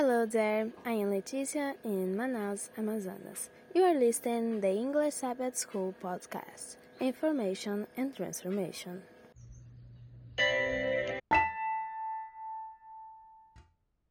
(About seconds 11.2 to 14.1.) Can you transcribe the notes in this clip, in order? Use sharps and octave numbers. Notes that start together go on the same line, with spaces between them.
A5 B6 E7